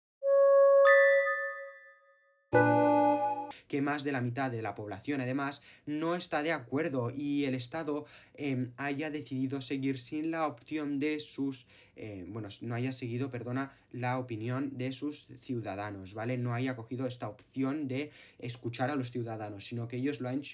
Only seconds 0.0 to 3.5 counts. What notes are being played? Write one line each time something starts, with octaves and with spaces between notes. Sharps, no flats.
C#5
D#6 A6 B6
A#2 D4 B4 G#5